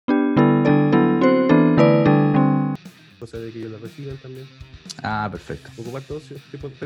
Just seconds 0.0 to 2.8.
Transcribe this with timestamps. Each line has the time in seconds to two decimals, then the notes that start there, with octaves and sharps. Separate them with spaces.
0.08 B3 D4 G4
0.36 D3 G3 B3 E4 A4
0.65 D3 G3 D4 A4 D5
0.92 F#3 B3 E4 A4
1.21 C4 F#4 C5
1.49 E3 B3 D4 A4
1.77 D3 A3 E4 B4 D5
2.05 D3 G3 D4 A4
2.34 D3 G3 C4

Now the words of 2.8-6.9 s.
cosa de que ellos la reciban también. Ah, perfecto. Ocupar todo ese tipo de...